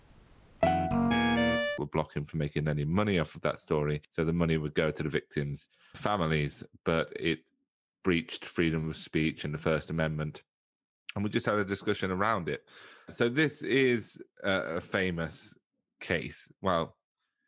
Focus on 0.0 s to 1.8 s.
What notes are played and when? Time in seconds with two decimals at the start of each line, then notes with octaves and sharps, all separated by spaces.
0.63 F2 D#3 E5 F#5
0.91 F#1 A#3
1.10 E2 B2 G#5
1.37 D5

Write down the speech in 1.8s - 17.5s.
would block him from making any money off of that story. So the money would go to the victims' families, but it breached freedom of speech and the First Amendment and we just had a discussion around it. So this is a, famous case. Well,